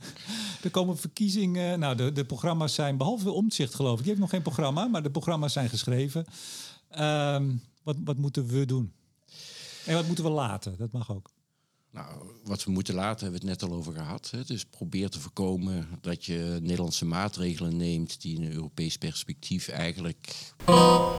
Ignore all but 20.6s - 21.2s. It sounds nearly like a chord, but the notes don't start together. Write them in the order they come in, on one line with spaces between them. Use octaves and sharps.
F3 B3 D#4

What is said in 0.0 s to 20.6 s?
Er komen verkiezingen. Nou, de, de programma's zijn, behalve omzicht geloof ik. Die heeft nog geen programma, maar de programma's zijn geschreven. Um, wat, wat moeten we doen? En wat moeten we laten? Dat mag ook. Nou, wat we moeten laten hebben we het net al over gehad. Hè. Dus probeer te voorkomen dat je Nederlandse maatregelen neemt die in een Europees perspectief eigenlijk